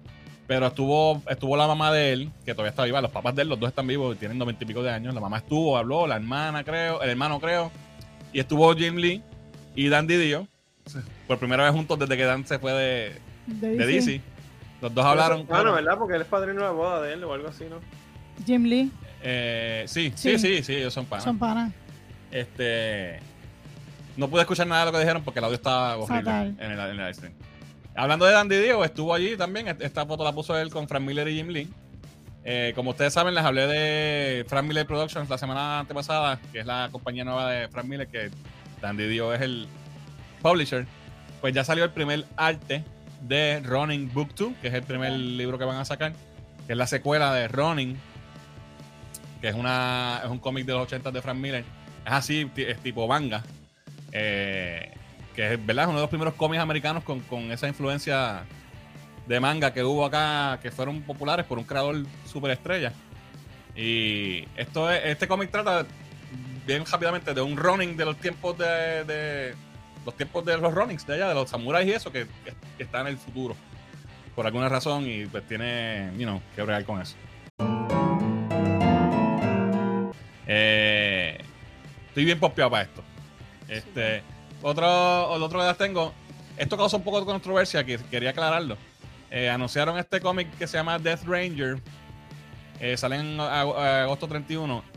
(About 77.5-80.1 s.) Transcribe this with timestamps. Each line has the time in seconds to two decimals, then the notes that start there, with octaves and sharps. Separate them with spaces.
77.59 A#2 A3 D5
77.90 F2 C#3 E3 G3 C#5
78.20 A2 E3 A3
78.50 G2 E3 A#3 E5
78.65 E5
78.80 E2 D3 F3 A#3 F5
79.11 C#3 E3 A3 E5
79.38 F5
79.41 A#2 G3 A#3 E5
79.72 A#2 G3 A#3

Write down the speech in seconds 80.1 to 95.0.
Eh, estoy bien popeado para esto. Este, otro, otro que las tengo, esto causó un poco de controversia, que quería aclararlo. Eh, anunciaron este cómic que se llama Death Ranger. Eh, sale en agosto 31.